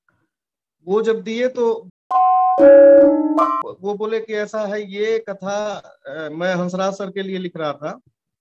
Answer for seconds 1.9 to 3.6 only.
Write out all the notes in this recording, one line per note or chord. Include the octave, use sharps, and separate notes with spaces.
F#5 C6
D4 E4 C#5
D4 D#4
E5 C6 D6 E6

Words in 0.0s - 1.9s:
वो जब दिए तो